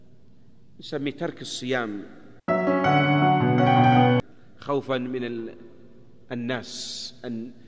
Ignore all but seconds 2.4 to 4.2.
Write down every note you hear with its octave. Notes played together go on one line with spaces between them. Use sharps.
F#3 E5
C#4
D3 F#5
D3
F#3
B2
C#4 F#5
G5
B2 F#5
G5
B3 F#5